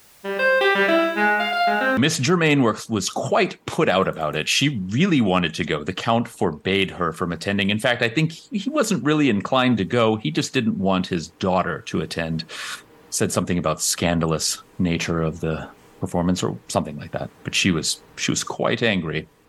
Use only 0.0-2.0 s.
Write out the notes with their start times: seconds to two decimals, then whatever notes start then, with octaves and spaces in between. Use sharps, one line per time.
0.24 G3
0.39 C5
0.61 G4
0.75 G3
0.88 E4
1.17 G#3
1.39 F5
1.52 F5
1.67 G#3
1.81 C4